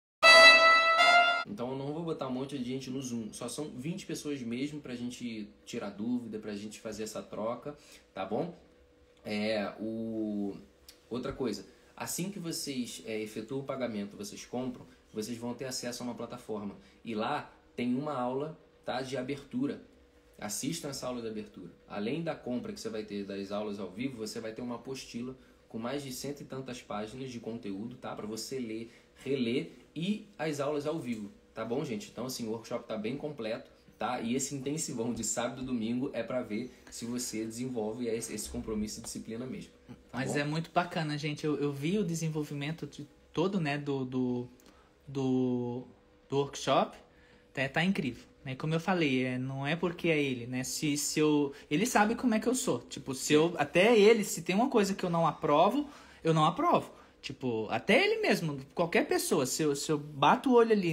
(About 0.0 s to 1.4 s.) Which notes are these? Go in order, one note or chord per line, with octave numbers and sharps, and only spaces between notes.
E5
F5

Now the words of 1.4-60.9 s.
Então eu não vou botar um monte de gente no Zoom. Só são 20 pessoas mesmo pra gente tirar dúvida, pra gente fazer essa troca, tá bom? É, o... Outra coisa, assim que vocês é, efetuam o pagamento, vocês compram, vocês vão ter acesso a uma plataforma. E lá tem uma aula tá, de abertura. Assistam essa aula de abertura. Além da compra que você vai ter das aulas ao vivo, você vai ter uma apostila com mais de cento e tantas páginas de conteúdo, tá? Para você ler, reler e as aulas ao vivo, tá bom, gente? Então, assim, o workshop tá bem completo, tá? E esse intensivão de sábado e domingo é para ver se você desenvolve esse compromisso e disciplina mesmo. tá Mas bom? é muito bacana, gente. Eu, eu vi o desenvolvimento de todo, né, do, do, do, do workshop. Tá, tá incrível. Né? Como eu falei, é, não é porque é ele, né? Se, se eu. Ele sabe como é que eu sou. Tipo, se eu. Até ele, se tem uma coisa que eu não aprovo, eu não aprovo. Tipo, até ele mesmo, qualquer pessoa, se eu, se eu bato o olho ali e